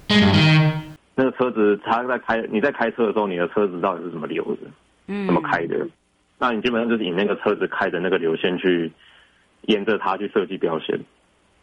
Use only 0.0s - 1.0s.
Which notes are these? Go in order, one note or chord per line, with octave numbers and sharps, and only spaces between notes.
G#3
G2
D#3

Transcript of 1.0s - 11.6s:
那个车子它在开，你在开车的时候，你的车子到底是怎么流的？嗯，怎么开的？那你基本上就是以那个车子开的那个流线去沿着它去设计标线。